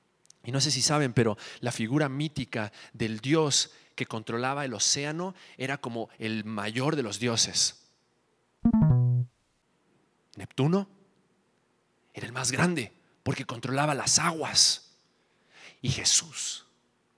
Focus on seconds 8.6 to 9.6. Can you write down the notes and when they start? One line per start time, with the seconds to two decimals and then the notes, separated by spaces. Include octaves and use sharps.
8.65 A#3
8.73 A3
8.82 D#3
8.90 B2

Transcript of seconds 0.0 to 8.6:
Y no sé si saben, pero la figura mítica del dios que controlaba el océano era como el mayor de los dioses.